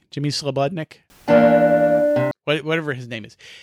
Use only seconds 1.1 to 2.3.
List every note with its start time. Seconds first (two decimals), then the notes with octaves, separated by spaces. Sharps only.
1.28 E2 E3 A#3 D4
2.16 C3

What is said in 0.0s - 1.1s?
Jimmy Slobodnik.